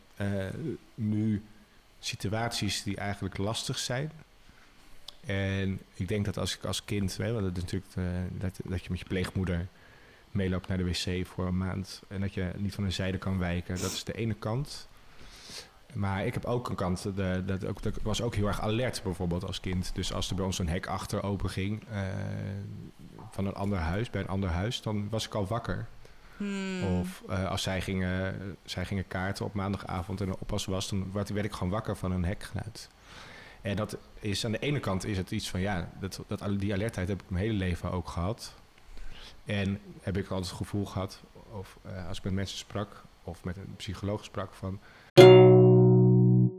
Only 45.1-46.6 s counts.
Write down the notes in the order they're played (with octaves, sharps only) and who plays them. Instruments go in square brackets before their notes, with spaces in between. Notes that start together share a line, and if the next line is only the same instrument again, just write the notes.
[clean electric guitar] B1 [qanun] F#3 F5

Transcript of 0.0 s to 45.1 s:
eh, nu situaties die eigenlijk lastig zijn. En ik denk dat als ik als kind, je wel, dat, is natuurlijk, eh, dat, dat je met je pleegmoeder meeloopt naar de wc voor een maand. En dat je niet van een zijde kan wijken. Dat is de ene kant. Maar ik heb ook een kant, de, dat, ook, dat was ook heel erg alert bijvoorbeeld als kind. Dus als er bij ons een hek achter open ging eh, van een ander huis, bij een ander huis, dan was ik al wakker. Hmm. Of eh, als zij gingen, zij gingen kaarten op maandagavond en er oppas was, dan werd, werd ik gewoon wakker van een hekgeluid. En dat is aan de ene kant is het iets van ja, dat, dat, die alertheid heb ik mijn hele leven ook gehad. En heb ik altijd het gevoel gehad, of eh, als ik met mensen sprak, of met een psycholoog sprak, van